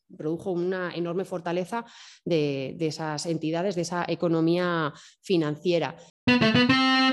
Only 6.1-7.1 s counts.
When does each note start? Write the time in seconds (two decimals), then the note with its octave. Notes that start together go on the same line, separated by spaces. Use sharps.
6.28 B3
6.42 A3
6.55 B3
6.69 C4